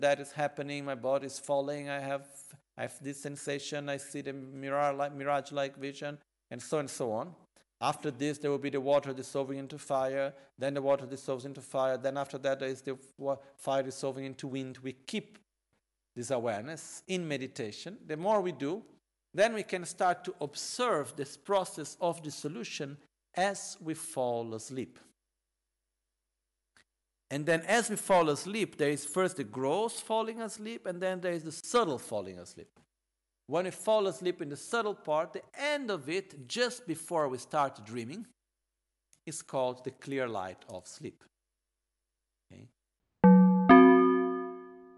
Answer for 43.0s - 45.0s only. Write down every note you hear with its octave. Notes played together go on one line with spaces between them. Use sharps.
F#3
C4 F#4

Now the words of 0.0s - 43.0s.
that is happening, my body is falling, I have, I have this sensation, I see the mirage like vision, and so and so on. After this, there will be the water dissolving into fire, then the water dissolves into fire, then after that, there is the fire dissolving into wind. We keep this awareness in meditation, the more we do, then we can start to observe this process of dissolution as we fall asleep. And then as we fall asleep, there is first the gross falling asleep, and then there is the subtle falling asleep. When we fall asleep in the subtle part, the end of it, just before we start dreaming, is called the clear light of sleep. Okay?